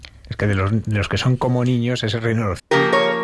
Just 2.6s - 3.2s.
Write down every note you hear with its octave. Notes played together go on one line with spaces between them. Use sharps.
C#3 F3 A#3 G4 A#4
A#4 C#5